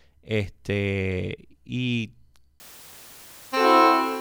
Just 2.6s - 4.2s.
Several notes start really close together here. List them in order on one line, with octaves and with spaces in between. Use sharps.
C4 A4 F#4 E4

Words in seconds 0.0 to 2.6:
Este, y